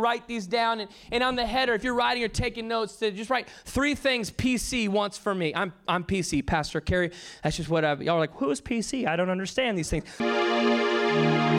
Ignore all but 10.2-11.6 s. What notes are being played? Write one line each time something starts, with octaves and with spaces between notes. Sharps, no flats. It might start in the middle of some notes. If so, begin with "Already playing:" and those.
Already playing: A#3 F4 G#4 D5
D#3 A#3 F4 G#4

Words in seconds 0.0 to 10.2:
write these down. And, and on the header, if you're writing or taking notes, to just write three things PC wants for me. I'm, I'm PC, Pastor Carey. That's just what I've, y'all are like, who is PC? I don't understand these things.